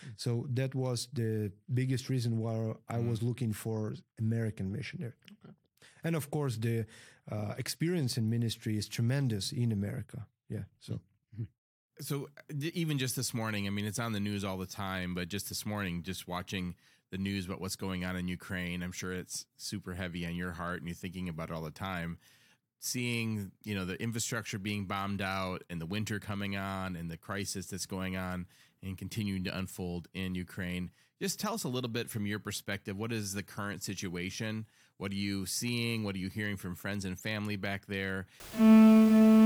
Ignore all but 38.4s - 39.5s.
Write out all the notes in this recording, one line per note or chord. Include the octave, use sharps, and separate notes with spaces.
A3
A3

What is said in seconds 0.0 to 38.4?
Mm. So that was the biggest reason why I mm. was looking for American missionary. And of course, the uh, experience in ministry is tremendous in America. Yeah. So So even just this morning, I mean, it's on the news all the time, but just this morning, just watching the news about what's going on in Ukraine, I'm sure it's super heavy on your heart and you're thinking about it all the time. Seeing, you know, the infrastructure being bombed out and the winter coming on and the crisis that's going on and continuing to unfold in Ukraine. Just tell us a little bit from your perspective. What is the current situation? What are you seeing? What are you hearing from friends and family back there?